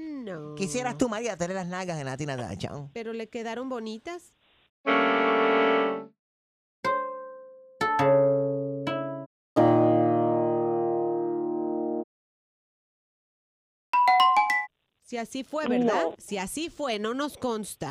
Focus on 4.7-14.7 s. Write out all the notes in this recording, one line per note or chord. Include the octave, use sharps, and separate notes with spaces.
D3 G3 A3 A#3 C#4
C5
A4
C#3
E4
A#2 D#3 D#5
B5
F#5
C6
G#5
B6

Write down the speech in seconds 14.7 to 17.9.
Si así fue, ¿verdad? No. Si así fue, no nos consta.